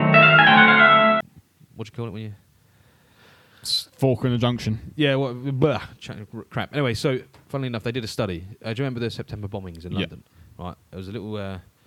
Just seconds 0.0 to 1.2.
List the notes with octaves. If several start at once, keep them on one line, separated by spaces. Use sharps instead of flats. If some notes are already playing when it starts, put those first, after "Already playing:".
Already playing: D#3 F#3 A3 C4
E5
F5
G#5
D3 F#3 A3 C4 G5
F#5
F5
E5